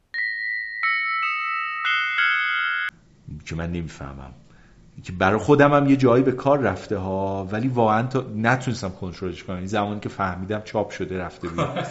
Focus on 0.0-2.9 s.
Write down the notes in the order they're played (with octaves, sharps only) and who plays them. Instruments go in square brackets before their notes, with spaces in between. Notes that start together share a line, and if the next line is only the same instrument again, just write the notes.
[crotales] A#6 B6
E6 A#6 C#7
D#6 C#7 E7
D#6 F#6 C7 C#7 E7 G7
F6 F#6 G#6 C#7 F#7 G7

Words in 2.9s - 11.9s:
که من نمی‌فهمم. که برای خودم هم یه جایی به کار رفته ها ولی واقعا تا نتونستم کنترلش کنم. این زمانی که فهمیدم چاپ شده رفته بود